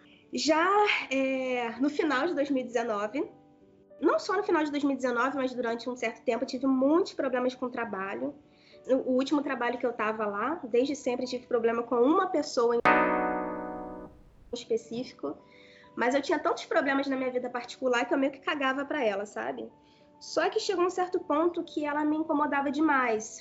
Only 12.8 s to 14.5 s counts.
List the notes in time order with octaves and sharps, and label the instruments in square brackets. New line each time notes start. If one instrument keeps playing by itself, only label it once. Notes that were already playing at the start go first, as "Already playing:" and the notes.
[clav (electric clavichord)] F#3 B3 D4 D#4 A4